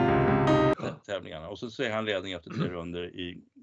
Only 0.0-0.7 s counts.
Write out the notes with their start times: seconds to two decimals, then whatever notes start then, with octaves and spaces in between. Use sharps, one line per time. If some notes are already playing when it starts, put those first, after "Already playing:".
Already playing: G#1 C3 F4
0.08 C#2
0.28 C#2
0.47 C3 D#4